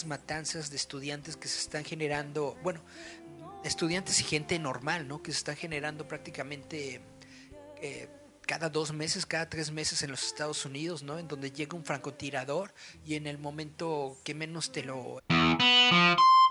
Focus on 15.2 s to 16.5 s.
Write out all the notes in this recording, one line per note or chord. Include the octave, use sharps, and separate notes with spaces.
E2
B3
F3
C6